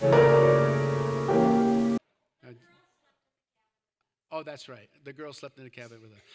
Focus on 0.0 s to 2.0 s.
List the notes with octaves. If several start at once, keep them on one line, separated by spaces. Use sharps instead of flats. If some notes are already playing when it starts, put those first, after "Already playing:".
Already playing: C#3 E3 A3 C#4 A4 C#5
A#4 D5
E3 A#3 C#4 G4